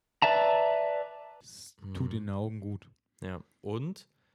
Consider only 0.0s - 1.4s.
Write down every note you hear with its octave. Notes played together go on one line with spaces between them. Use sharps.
B4 D5 E5 A5 A#5